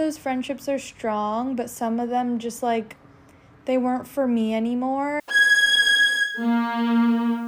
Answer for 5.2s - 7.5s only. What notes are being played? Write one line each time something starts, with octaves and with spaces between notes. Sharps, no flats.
G#6
A#3